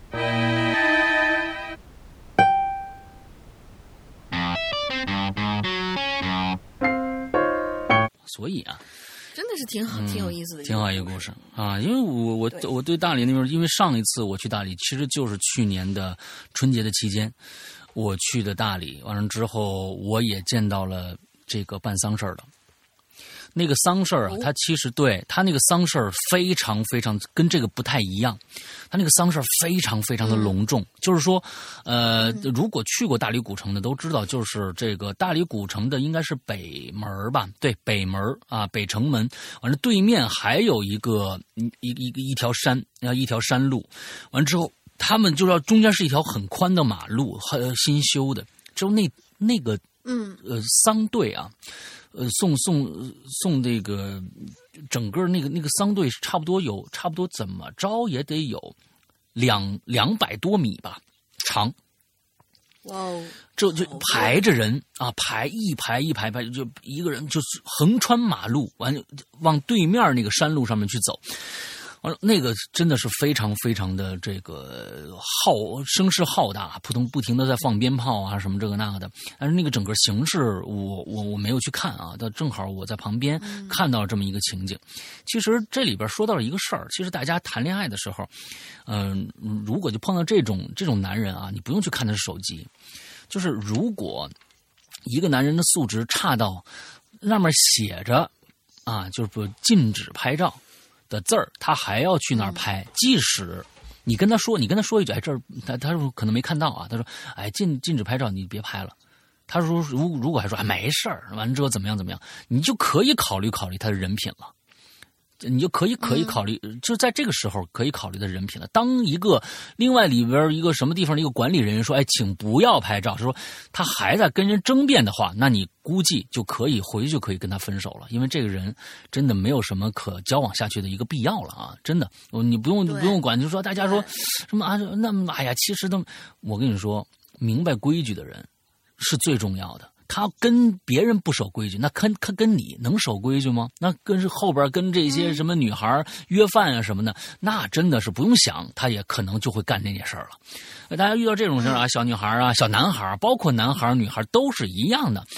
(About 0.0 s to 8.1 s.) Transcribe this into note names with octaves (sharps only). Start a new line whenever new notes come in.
A#2 E4 D#5 G5
D#4 A5
G5
F2
E5
D5
C4
G2
G#2
F#3
C#4
F#2
C4 F5 C7
D#4 F4 C5 C#5
A2 C#5 G5 C#7 G7